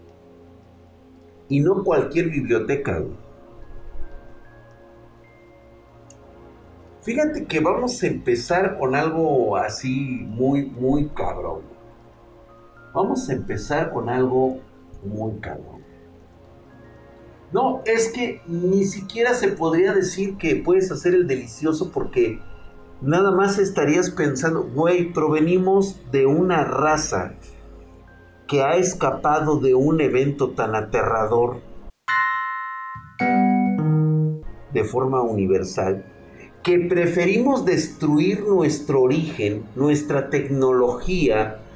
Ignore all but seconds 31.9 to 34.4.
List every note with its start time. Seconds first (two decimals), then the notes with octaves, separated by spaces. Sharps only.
32.08 C6 E6 F#6 A6 A#6 C7
33.19 G3 B3 F#5 C#7
33.78 D#3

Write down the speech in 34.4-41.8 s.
de forma universal que preferimos destruir nuestro origen, nuestra tecnología,